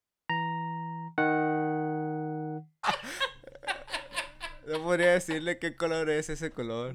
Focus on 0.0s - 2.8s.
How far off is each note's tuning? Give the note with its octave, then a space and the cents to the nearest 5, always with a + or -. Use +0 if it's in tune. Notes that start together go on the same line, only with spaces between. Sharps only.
E3 +0 A#5 +0
D#3 +0 F#5 +0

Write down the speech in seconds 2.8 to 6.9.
No podría decirle qué color es ese color.